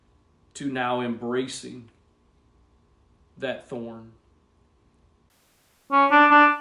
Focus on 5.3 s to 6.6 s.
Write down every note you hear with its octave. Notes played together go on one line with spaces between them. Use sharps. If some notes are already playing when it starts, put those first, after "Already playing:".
C#4
D4
D4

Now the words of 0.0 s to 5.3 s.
to now embracing that thorn.